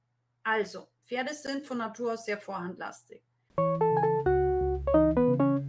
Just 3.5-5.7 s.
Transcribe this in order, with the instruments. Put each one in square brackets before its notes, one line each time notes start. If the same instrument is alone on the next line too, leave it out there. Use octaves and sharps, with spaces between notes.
[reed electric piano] E3 C#5 C#6
A4 A5
C#3
G#5
A4 A5
C#2 F#4 F#5
C#2
C#5
E3 D#4 D#5
B3 B4
C#3
C#4 C#5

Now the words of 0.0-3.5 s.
Also, Pferde sind von Natur aus sehr vorhandlastig.